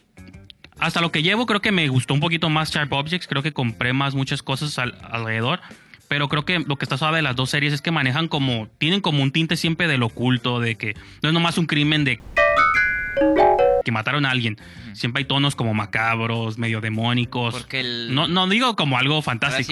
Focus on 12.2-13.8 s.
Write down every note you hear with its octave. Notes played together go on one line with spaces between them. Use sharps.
D5 E5 D6 A#6 B6 D#7
D#6 E6 F#6 C#7
F#6 G#6 C7 D7
D#4 C#5
F#4 G#4 D5 E5 G5 G#5
B4 C#5 F#5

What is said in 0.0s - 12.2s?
Hasta lo que llevo creo que me gustó un poquito más Sharp Objects, creo que compré más muchas cosas al- alrededor. Pero creo que lo que está suave de las dos series es que manejan como, tienen como un tinte siempre del oculto, de que no es nomás un crimen de